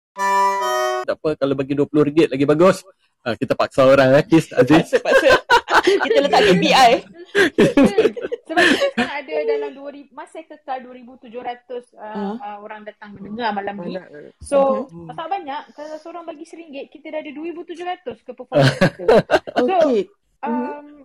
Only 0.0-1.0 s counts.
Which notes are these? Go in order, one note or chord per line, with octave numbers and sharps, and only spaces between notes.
G3 D5 B5
F#4 D#5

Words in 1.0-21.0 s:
tak apa kalau bagi RM20 lagi bagus uh, kita paksa orang eh Kis Aziz Paksa, paksa. Kita letak KPI. Sebab kita sekarang ada dalam 2000, masih kekal 2,700 uh, Hmm. uh, orang datang mendengar malam ni. Eh. So, Mhm. tak banyak. Kalau seorang bagi RM1, kita dah ada 2,700 ke performance kita. So, Okay. um,